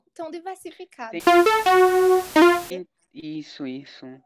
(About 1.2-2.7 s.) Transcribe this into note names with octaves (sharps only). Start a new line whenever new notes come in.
F4
A4
F#4
D#4
F4